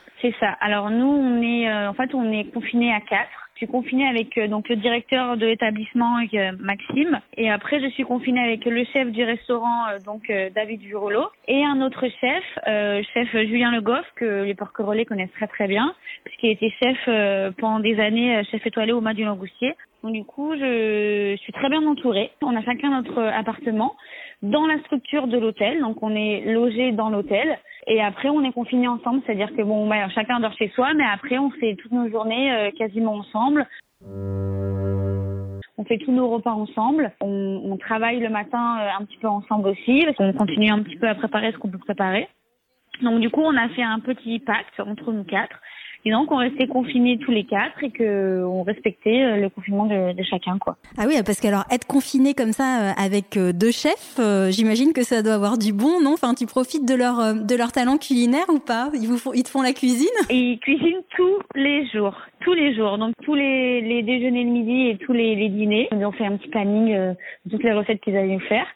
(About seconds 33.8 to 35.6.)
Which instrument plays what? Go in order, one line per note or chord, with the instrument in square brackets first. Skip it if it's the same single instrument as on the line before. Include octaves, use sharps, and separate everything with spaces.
[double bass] G2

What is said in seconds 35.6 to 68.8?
On fait tous nos repas ensemble. On, on travaille le matin euh, un petit peu ensemble aussi, parce qu'on continue un petit peu à préparer ce qu'on peut préparer. Donc du coup, on a fait un petit pacte entre nous quatre et donc on restait confinés tous les quatre et que on respectait euh, le confinement de, de, chacun quoi. Ah oui, parce qu'alors être confiné comme ça euh, avec euh, deux chefs, j'imagine que ça doit avoir du bon, non? Enfin, tu profites de leur de leur talent culinaire ou pas? Ils vous font, ils te font la cuisine? Et ils cuisinent tous les jours, tous les jours. Donc tous les, les déjeuners de midi et tous les, les dîners. Ils ont fait un petit planning de toutes les recettes qu'ils allaient nous faire.